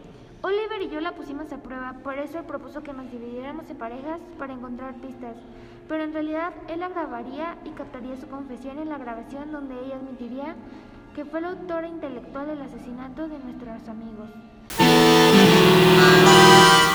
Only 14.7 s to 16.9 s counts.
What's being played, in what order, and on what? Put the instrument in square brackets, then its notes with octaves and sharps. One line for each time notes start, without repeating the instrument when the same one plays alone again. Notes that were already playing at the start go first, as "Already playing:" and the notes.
[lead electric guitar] E3 B3 [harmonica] A4
[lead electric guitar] G3 B3
E3 F#3
[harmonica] D3
D#3 G4 B5